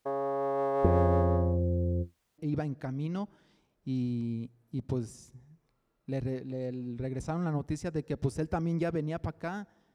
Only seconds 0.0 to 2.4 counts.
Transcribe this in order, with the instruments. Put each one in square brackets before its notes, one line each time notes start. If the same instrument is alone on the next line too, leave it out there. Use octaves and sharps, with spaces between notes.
[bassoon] C#3
[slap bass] F2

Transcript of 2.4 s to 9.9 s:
iba en camino y, pues le, regresaron la noticia de que pues él también ya venía para acá